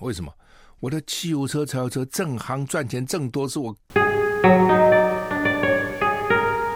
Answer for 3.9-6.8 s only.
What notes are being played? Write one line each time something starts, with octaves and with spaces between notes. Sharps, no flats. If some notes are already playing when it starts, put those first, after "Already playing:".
G#4
F#3
D#4
D5
D4
D5
C#5
G#4
A#4